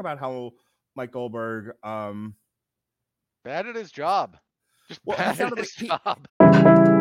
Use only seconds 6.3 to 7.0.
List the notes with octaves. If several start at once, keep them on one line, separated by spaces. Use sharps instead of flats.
C#3 E3 G3 E4
E4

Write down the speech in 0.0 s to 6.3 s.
about how Mike Goldberg, um, Bad at his job. Just Well, he like job.